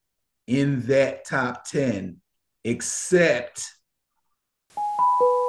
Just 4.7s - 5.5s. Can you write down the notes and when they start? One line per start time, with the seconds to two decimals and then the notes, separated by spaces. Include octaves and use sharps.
4.77 G#5
4.99 B5
5.21 B4